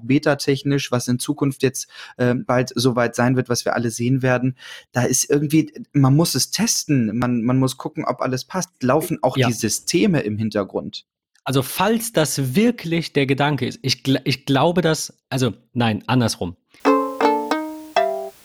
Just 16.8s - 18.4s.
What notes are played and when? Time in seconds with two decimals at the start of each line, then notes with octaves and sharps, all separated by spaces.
16.85 C#4 A4 C5
17.21 A#3 D4 A4
17.51 D#4
17.96 G3 E5 F5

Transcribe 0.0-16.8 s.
beta-technisch, was in Zukunft jetzt äh, bald soweit sein wird, was wir alle sehen werden, da ist irgendwie, man muss es testen, man, man muss gucken, ob alles passt. Laufen auch ja. die Systeme im Hintergrund? Also falls das wirklich der Gedanke ist, ich, ich glaube das, also nein, andersrum.